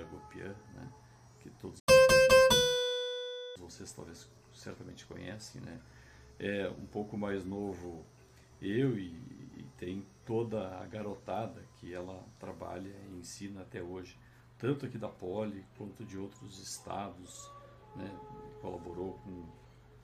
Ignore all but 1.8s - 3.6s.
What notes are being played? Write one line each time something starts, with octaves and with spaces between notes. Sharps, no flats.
C5
C5
C5
B4